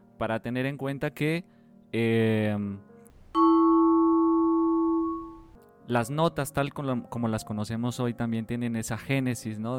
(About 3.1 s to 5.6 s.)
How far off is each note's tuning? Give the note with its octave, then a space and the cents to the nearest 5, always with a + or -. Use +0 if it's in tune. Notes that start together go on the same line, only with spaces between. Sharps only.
E4 +0 A5 +0 C#6 +0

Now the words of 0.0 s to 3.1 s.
para tener en cuenta que em,